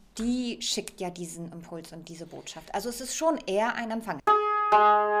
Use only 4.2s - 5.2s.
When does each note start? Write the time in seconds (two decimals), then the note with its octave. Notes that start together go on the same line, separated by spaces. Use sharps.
4.27 G#4
4.72 G#3